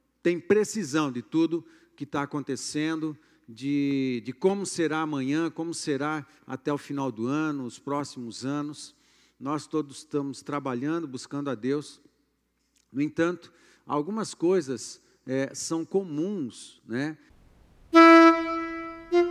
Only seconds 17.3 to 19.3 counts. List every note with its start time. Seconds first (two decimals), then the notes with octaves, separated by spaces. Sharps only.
17.93 E4
19.11 F4